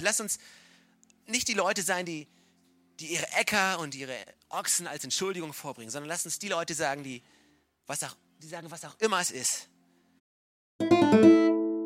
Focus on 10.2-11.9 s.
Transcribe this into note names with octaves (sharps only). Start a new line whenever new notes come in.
E4
F4
D4
A3
E4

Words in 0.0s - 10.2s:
Lass uns nicht die Leute sein, die, die ihre Äcker und ihre Ochsen als Entschuldigung vorbringen, sondern lass uns die Leute sagen, die was auch die sagen, was auch immer es ist,